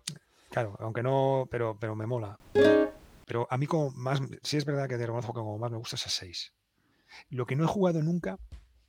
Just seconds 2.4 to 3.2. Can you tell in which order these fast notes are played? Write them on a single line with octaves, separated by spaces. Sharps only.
G#4 C#4 D5 D#4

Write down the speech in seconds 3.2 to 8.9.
Pero a mí como más, sí es verdad que te reconozco que como más me gusta es a 6. Lo que no he jugado nunca